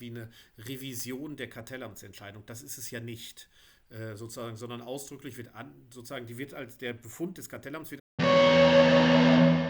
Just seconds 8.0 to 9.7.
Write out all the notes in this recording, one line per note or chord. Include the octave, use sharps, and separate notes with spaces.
E2 C#5